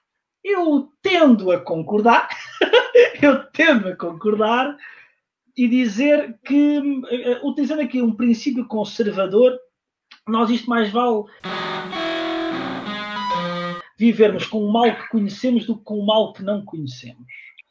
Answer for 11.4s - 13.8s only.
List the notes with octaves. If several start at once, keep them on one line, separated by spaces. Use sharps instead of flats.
F#3 G#3
E4 F#4
F#2 C3
G#3
B5
F3 C5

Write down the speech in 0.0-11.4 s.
eu tendo a concordar, eu tendo a concordar, e dizer que, eh, utilizando aqui um princípio conservador, nós isto mais vale